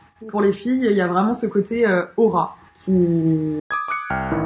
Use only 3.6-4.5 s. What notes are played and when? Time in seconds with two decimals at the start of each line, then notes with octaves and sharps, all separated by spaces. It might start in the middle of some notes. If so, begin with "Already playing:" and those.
3.71 D6 D#6 G#6
3.88 D6 D#6 F#6 C#7
4.10 C2 G5 F6
4.31 A1 D#3 E4